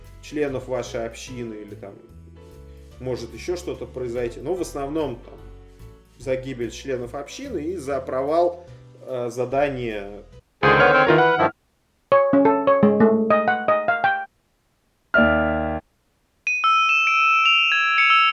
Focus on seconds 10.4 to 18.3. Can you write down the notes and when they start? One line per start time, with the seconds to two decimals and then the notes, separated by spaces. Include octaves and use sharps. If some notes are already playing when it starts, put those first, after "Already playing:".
10.63 C#2 D3 D#3 G#4 C5
10.80 B3 C#5 F6
10.94 C4
11.07 D#2 D#3 E3 F4 A#4
11.18 B4 F#5
11.38 G2 D#3 F3 E4
12.12 C#5
12.33 C#4
12.45 A4
12.67 C#5
12.83 G#3
13.00 A3
13.30 D#5
13.48 F#5
13.68 D#5
13.88 F5
14.04 G5
15.14 D#2 D5 E5 F6
16.47 D#7
16.64 E6
16.89 E7
17.07 D7
17.45 F7
17.72 G#6
17.98 C#7
18.10 E6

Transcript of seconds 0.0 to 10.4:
членов вашей общины или там может еще что-то произойти. Но в основном там за гибель членов общины и за провал э, задания